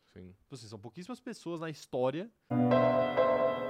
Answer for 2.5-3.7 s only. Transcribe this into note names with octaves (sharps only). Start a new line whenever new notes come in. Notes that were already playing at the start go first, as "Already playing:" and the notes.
Already playing: B2 B3 D4 F5
C5 E5
C5 E5